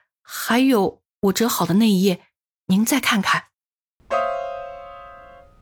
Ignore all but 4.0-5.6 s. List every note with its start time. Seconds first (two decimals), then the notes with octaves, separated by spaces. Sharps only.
4.10 C5 C#5 E5 F5 D#6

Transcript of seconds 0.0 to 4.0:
还有我折好的那一页，您再看看。